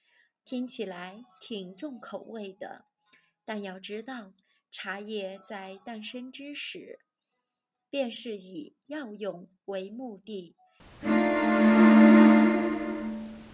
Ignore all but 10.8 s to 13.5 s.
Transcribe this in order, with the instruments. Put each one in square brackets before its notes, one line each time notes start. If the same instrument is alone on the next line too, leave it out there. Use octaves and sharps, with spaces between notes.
[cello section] A3 A#3 D4 D#4 F4